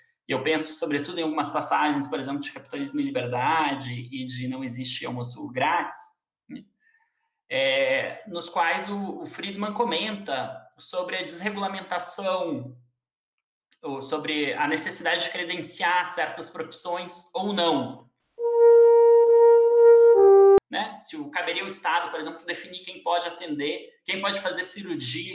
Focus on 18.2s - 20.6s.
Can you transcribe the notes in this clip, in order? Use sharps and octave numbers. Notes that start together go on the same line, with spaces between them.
A#4
A#4
A#4
G4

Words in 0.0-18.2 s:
e eu penso, sobretudo, em algumas passagens, por exemplo, de capitalismo e liberdade e de não existe almoço grátis, né? é, nos quais o, o, Friedman comenta sobre a desregulamentação, ou sobre a necessidade de credenciar certas profissões ou não.